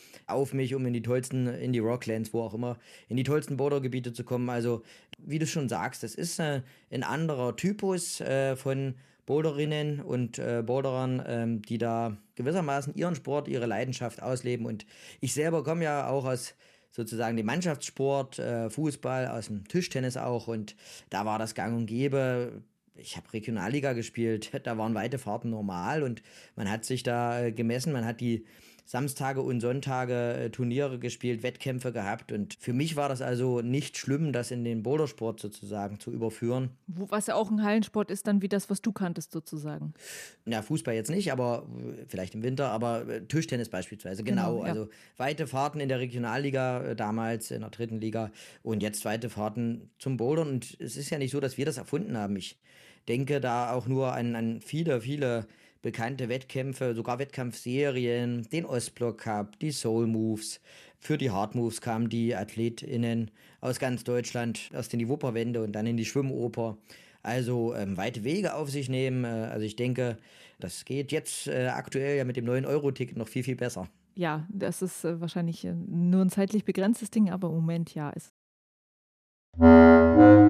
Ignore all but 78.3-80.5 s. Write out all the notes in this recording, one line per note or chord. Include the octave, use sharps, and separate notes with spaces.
E2
G#2